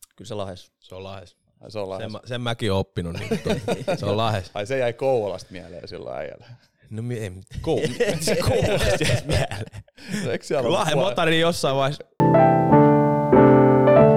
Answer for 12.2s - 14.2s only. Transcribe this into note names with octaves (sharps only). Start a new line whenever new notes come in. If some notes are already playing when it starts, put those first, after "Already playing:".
Already playing: C3 E3 A3 D4 A5
E5
G5
D3 A3 D4
C3 A3 D4
D5
D3 A3 D4 E5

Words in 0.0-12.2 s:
kyllä se Lahdessa. Se on lahes. Ai se on Lahes. Sen, mä, sen mäkin oon oppinut. Niin, se on lahes. Ai se jäi Kouvolasta mieleen sillä äijällä. No mi- ei, kou, se Kouvolasta jäisi mieleen. Eikö siellä puoli- motari jossain vaiheessa